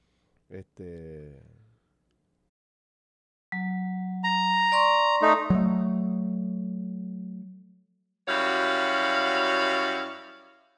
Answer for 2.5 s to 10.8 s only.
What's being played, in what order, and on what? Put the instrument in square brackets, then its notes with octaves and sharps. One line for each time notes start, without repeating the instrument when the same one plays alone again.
[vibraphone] F#3
[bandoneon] A#5
[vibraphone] D5 C6 C#6
[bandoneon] A3 D#4
[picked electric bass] F#3 A3
[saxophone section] F#2 G3 E4 F#4 C#5 F5